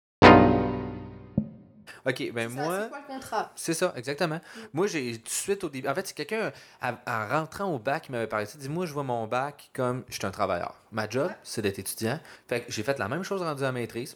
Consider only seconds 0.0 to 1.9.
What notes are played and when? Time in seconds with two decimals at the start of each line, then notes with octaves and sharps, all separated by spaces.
0.22 B1 G2 B3 D#4 F4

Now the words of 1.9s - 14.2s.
OK, ben moi. C'est quoi le contrat? C'est ça, exactement. Moi, j'ai tout de suite au début. En fait, c'est quelqu'un, en rentrant au bac, qui m'avait parlé ça. dit Moi, je vois mon bac comme je suis un travailleur. Ma job, Ouais. c'est d'être étudiant. Fait que j'ai fait la même chose rendu à maîtrise.